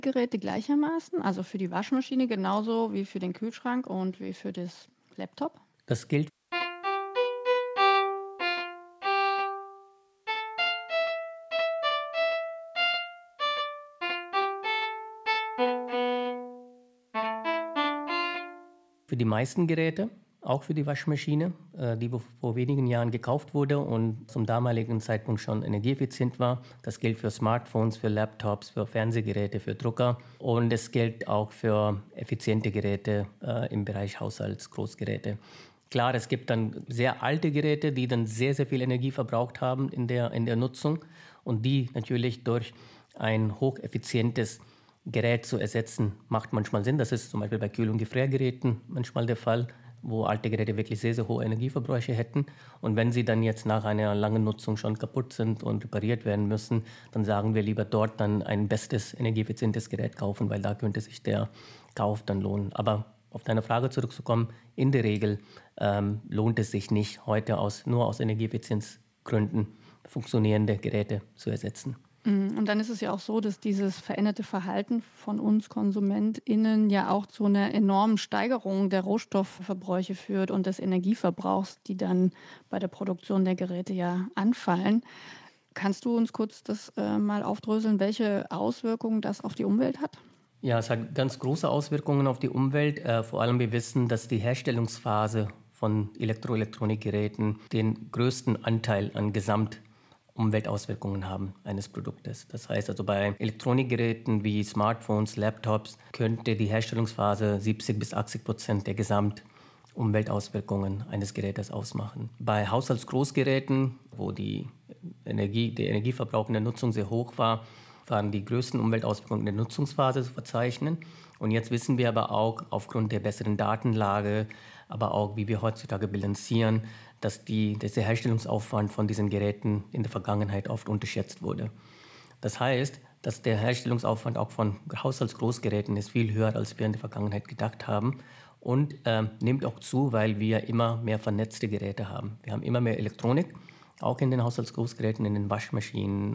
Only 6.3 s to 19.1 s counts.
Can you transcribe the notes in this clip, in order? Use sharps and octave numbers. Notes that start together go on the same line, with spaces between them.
F4
G4
B4
B4
G4
F4
G4
A4
F5
E5
E5
D5
E5
F5
D5
F4
G4
A4
A4
B3
B3
A3
E4
D4
F4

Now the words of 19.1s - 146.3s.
für die meisten Geräte, auch für die Waschmaschine, äh, die vor wenigen Jahren gekauft wurde und zum damaligen Zeitpunkt schon energieeffizient war. Das gilt für Smartphones, für Laptops, für Fernsehgeräte, für Drucker und es gilt auch für effiziente Geräte äh, im Bereich Haushaltsgroßgeräte. Klar, es gibt dann sehr alte Geräte, die dann sehr, sehr viel Energie verbraucht haben in der, in der Nutzung und die natürlich durch ein hocheffizientes Gerät zu ersetzen, macht manchmal Sinn. Das ist zum Beispiel bei Kühl- und Gefriergeräten manchmal der Fall, wo alte Geräte wirklich sehr, sehr hohe Energieverbräuche hätten. Und wenn sie dann jetzt nach einer langen Nutzung schon kaputt sind und repariert werden müssen, dann sagen wir lieber dort dann ein bestes, energieeffizientes Gerät kaufen, weil da könnte sich der Kauf dann lohnen. Aber auf deine Frage zurückzukommen, in der Regel ähm, lohnt es sich nicht, heute aus, nur aus Energieeffizienzgründen funktionierende Geräte zu ersetzen. Mhm. Und dann ist es ja auch so, dass dieses veränderte Verhalten von uns KonsumentInnen ja auch zu einer enormen Steigerung der Rohstoffverbräuche führt und des Energieverbrauchs, die dann bei der Produktion der Geräte ja anfallen. Kannst du uns kurz das äh, mal aufdröseln, welche Auswirkungen das auf die Umwelt hat? Ja, es hat ganz große Auswirkungen auf die Umwelt. Äh, vor allem wir wissen, dass die Herstellungsphase von Elektroelektronikgeräten den größten Anteil an Gesamtumweltauswirkungen haben eines Produktes. Das heißt also bei Elektronikgeräten wie Smartphones, Laptops könnte die Herstellungsphase 70 bis 80 Prozent der Gesamtumweltauswirkungen eines Gerätes ausmachen. Bei Haushaltsgroßgeräten, wo die Energie, der Energieverbrauch in der Nutzung sehr hoch war, waren die größten Umweltauswirkungen in der Nutzungsphase zu verzeichnen. Und jetzt wissen wir aber auch aufgrund der besseren Datenlage, aber auch wie wir heutzutage bilanzieren, dass, die, der Herstellungsaufwand von diesen Geräten in der Vergangenheit oft unterschätzt wurde. Das heißt, dass der Herstellungsaufwand auch von Haushaltsgroßgeräten ist viel höher, als wir in der Vergangenheit gedacht haben. Und äh, nimmt auch zu, weil wir immer mehr vernetzte Geräte haben. Wir haben immer mehr Elektronik, auch in den Haushaltsgroßgeräten, in den Waschmaschinen